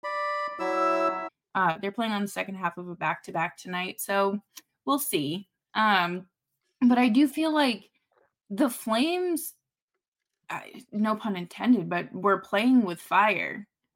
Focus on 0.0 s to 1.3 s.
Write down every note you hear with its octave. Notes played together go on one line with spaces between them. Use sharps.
D5 B5
F#3 E4 E5 E6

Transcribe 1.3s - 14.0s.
uh, they're playing on the second half of a back to back tonight. So we'll see. Um, but I do feel like the Flames I, no pun intended, but we're playing with fire.